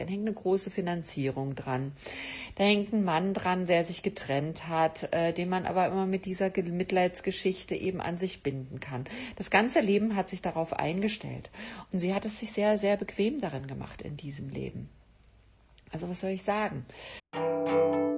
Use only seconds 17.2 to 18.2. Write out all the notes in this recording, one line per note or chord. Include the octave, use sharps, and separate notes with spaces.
G2 E3 G3 A#4
G2 E3 G3 A4
A4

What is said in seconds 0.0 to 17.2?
werden, hängt eine große Finanzierung dran. Da hängt ein Mann dran, der sich getrennt hat, äh, den man aber immer mit dieser Mitleidsgeschichte eben an sich binden kann. Das ganze Leben hat sich darauf eingestellt und sie hat es sich sehr, sehr bequem darin gemacht in diesem Leben. Also was soll ich sagen?